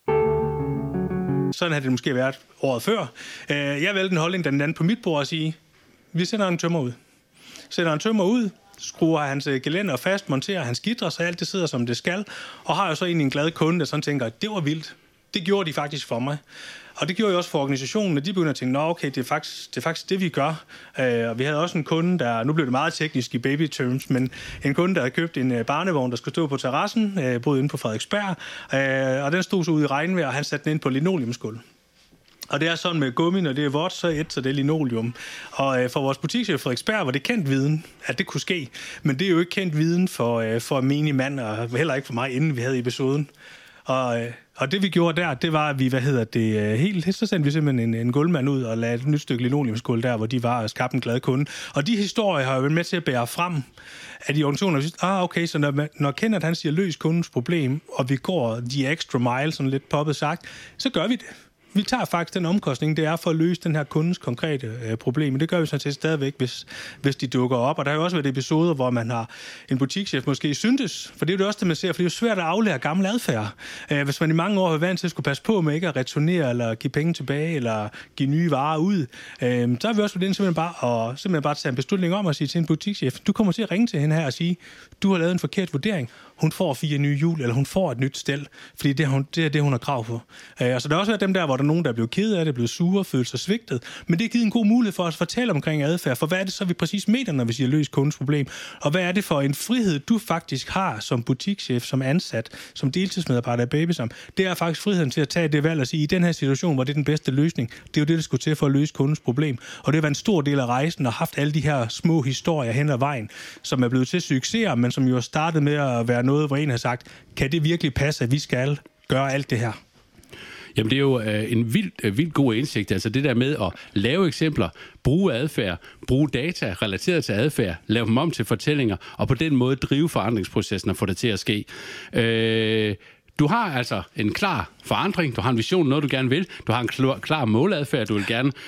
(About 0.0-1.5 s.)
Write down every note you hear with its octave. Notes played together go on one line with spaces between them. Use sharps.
D2 G4 A4
D2
D2
C#3
D2
F#3
F#3
C#3